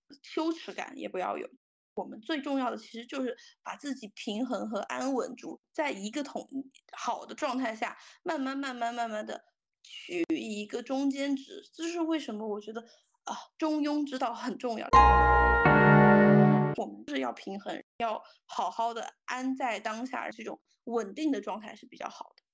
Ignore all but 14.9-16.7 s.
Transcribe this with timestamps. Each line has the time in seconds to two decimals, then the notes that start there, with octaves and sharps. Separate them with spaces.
14.93 B1 A#4 G#5 A#5 C6
15.65 D3 G#3 D4 F#4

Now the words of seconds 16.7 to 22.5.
我们是要平衡，要好好的安在当下，这种稳定的状态是比较好的。